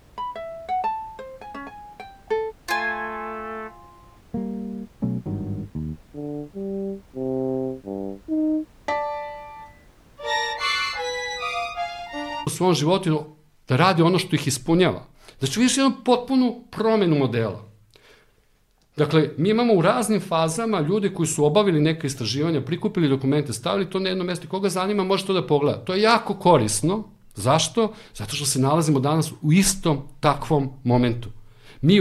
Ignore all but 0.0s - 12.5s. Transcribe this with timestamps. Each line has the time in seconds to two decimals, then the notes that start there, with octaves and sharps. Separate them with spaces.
0.18 B5
0.35 E5
0.69 F#5
0.84 A5
1.19 C5
1.41 G#5
1.54 C#4
1.67 G#5
2.00 G5
2.30 A4
2.68 A3 F4 A4 G#5
4.34 G3 A#3
5.02 B2 F#3 A3 C#4
5.26 G#1 G2 D#3 F#3
5.75 D#2
6.14 D3
6.55 G3
7.16 C3
7.85 G2
8.29 D#4
8.88 D5 A5 B6
10.22 A#4 D5 A5 A6 A#6
10.60 C#6 D6 E6 F#6 A6 C7
10.95 B4 G#5 B6
11.40 F5 D6 D#6
11.75 F5 G#5
12.09 D4 A#5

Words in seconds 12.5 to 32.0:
u svom životu, da rade ono što ih ispunjava. Da ću vidiš jednu potpunu promenu modela. Dakle, mi imamo u raznim fazama ljude koji su obavili neke istraživanja, prikupili dokumente, stavili to na jedno mesto. Koga zanima, može to da pogleda. To je jako korisno, Zašto? Zato što se nalazimo danas u istom takvom momentu. Mi